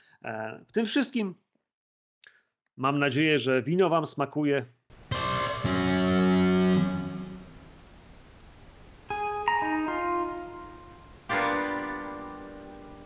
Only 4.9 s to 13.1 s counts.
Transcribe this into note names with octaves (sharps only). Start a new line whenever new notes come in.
C5 D5
F#3 C#4
G#4
A#5
D#4
F4
G3 A#3 B3 D4 F4 G4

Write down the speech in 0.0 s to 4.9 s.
E, w tym wszystkim mam nadzieję, że wino wam smakuje,